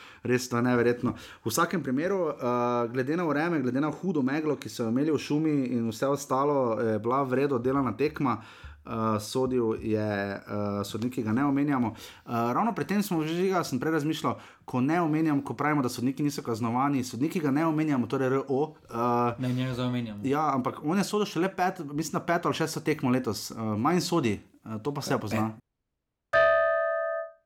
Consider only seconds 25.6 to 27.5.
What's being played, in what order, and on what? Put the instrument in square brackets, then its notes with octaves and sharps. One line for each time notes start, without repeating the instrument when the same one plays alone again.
[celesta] D5 E5 D#6 G6 A6